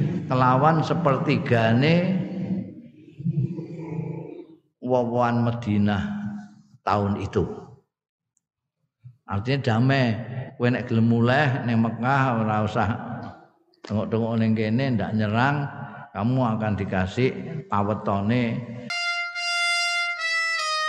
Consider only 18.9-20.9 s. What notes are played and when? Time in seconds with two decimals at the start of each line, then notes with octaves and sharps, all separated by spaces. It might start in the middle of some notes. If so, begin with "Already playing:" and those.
Already playing: F5
19.35 F5
20.18 E5
20.58 D#5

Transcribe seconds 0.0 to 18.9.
kelawan sepertigane wawan Madinah tahun itu. Artinya damai, kowe nek gelem mulih ning Mekah ora usah tengok-tengok ning kene ndak nyerang, kamu akan dikasih pawetone